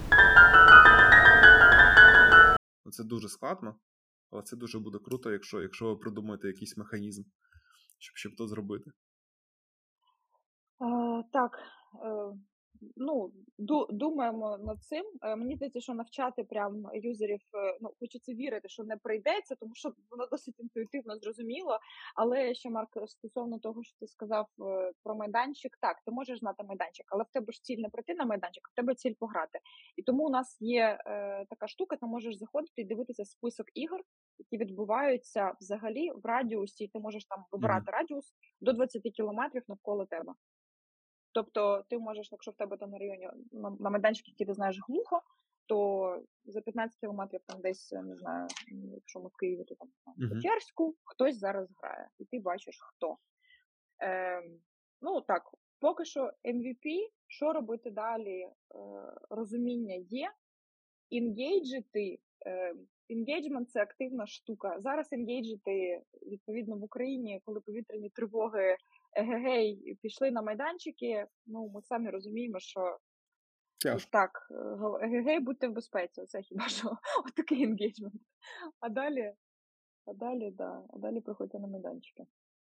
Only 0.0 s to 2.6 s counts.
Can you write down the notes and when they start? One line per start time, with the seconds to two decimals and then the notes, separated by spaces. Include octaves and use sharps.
0.12 G#6
0.18 G6 A6
0.36 F6 G6
0.53 E6 F#6
0.68 F#6
0.71 D#6 F6
0.85 G6 A6
0.99 G6 A6
1.12 G#6 A#6
1.25 G6 A6
1.43 F#6 G#6
1.61 F6 G6
1.72 G#6
1.78 G6 A6
1.97 F#6 G#6
2.08 A6
2.14 F#6 G#6
2.32 E6 F#6